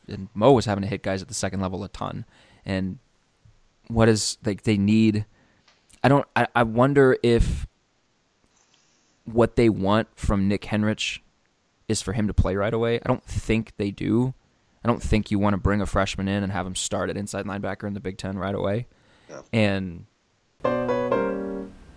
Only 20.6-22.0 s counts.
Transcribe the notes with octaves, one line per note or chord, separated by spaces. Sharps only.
B2 C5 D5
B4 C#5
G3 A#3 C#4 A#4 C5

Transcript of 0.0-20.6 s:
And Mo was having to hit guys at the second level a ton. And what is like they need? I don't. I, I wonder if what they want from Nick Henrich is for him to play right away. I don't think they do. I don't think you want to bring a freshman in and have him start at inside linebacker in the Big Ten right away. Yeah. And